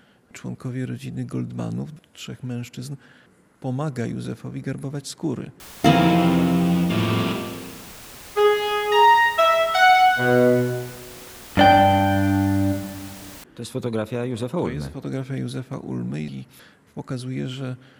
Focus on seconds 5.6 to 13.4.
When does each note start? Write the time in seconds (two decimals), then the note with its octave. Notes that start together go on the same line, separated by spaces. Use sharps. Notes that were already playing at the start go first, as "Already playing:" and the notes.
5.84 F2 C3 E3 C4 D#4 E4 A#4 F5
6.90 F2 A2 G3 A#3
8.36 G#4
8.92 A#5
9.37 E5
9.74 F#5
10.18 B2
11.57 G2 D4 G5